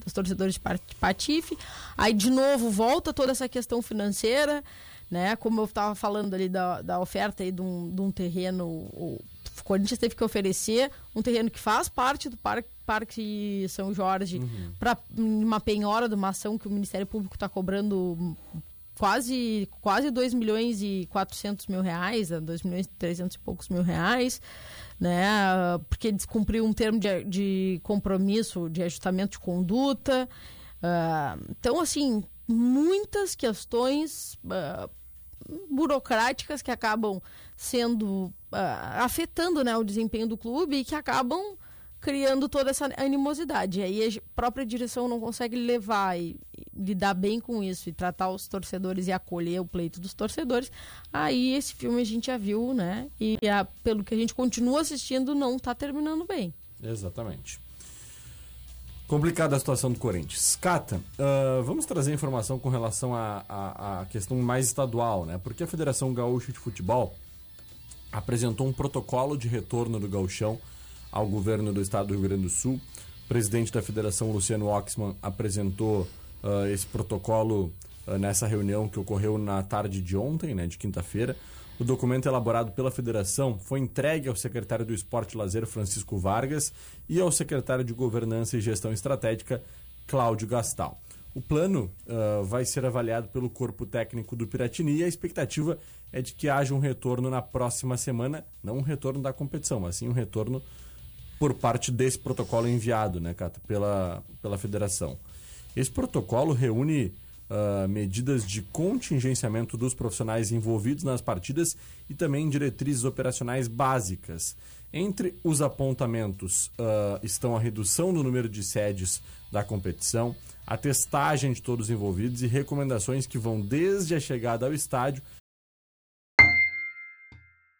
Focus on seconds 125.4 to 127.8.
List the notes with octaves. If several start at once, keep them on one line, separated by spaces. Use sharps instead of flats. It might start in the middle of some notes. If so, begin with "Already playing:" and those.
C7